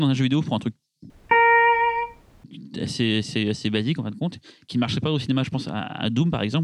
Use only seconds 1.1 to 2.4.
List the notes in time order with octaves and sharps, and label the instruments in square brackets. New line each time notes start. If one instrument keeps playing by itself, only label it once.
[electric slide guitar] A#4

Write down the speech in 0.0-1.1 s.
dans un jeu vidéo pour un truc